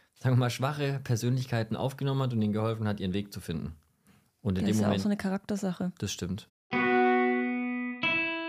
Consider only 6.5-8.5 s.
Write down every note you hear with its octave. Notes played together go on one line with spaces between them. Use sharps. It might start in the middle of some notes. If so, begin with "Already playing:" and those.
B3 F#4
E4